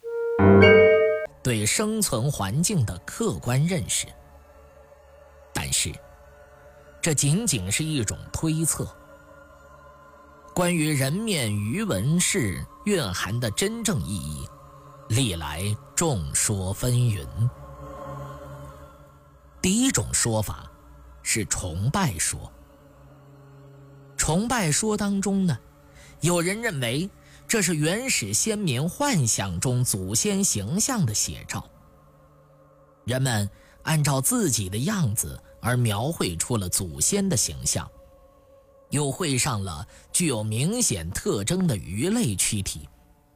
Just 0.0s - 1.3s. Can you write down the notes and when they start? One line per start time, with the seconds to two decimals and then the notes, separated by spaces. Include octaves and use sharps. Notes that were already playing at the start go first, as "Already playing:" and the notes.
0.03 A#4
0.39 F#1 G2
0.61 A4 D#5 G6 C#7 F7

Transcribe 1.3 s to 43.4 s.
对生存环境的客观认识。但是，这仅仅是一种推测。关于人面鱼纹饰蕴含的真正意义，历来众说纷纭。第一种说法是崇拜说。崇拜说当中呢，有人认为这是原始先民幻想中祖先形象的写照。人们按照自己的样子而描绘出了祖先的形象。又绘上了具有明显特征的鱼类躯体，